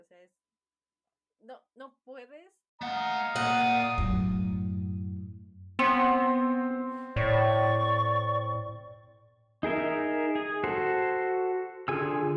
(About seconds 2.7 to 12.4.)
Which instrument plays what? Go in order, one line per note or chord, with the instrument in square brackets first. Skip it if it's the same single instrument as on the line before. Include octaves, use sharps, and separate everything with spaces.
[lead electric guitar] A3 F#5 [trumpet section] D#5 F5 A#5
[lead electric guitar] A#2 A#4 [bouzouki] F#5 [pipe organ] D#6
[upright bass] F#2 A2
[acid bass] B3 [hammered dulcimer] C4
[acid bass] A2 [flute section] D5 C#6
[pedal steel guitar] D#4 G#4 A#4 E5
G#4
F#4 A4 C5
D3 F4 G#4 G#5 E6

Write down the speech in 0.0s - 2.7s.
o sea, es... No, no puedes